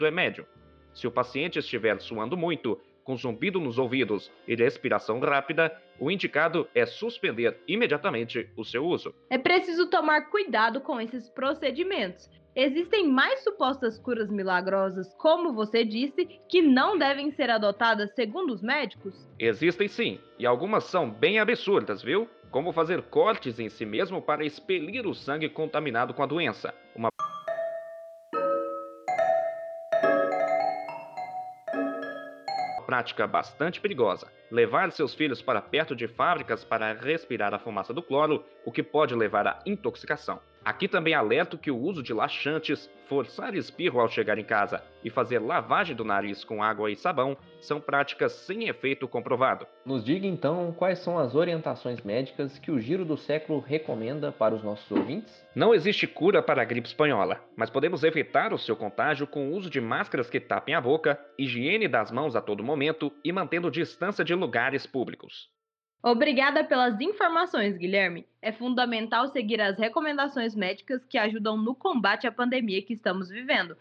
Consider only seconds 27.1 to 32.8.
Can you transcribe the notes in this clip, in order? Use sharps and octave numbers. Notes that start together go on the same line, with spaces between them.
D6
E5
E4 A#4 C#5
F#5
E5
E5
D4 G4 A#4 C#5 D5
F#5
E5
F#5
G5
A#5
F#5
E5
C#4 G4 A#4 D5
D5
G5
F#5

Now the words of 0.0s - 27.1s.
remédio. Se o paciente estiver suando muito, com zumbido nos ouvidos e respiração rápida, o indicado é suspender imediatamente o seu uso. É preciso tomar cuidado com esses procedimentos Existem mais supostas curas milagrosas, como você disse, que não devem ser adotadas segundo os médicos? Existem sim, e algumas são bem absurdas, viu? Como fazer cortes em si mesmo para expelir o sangue contaminado com a doença, uma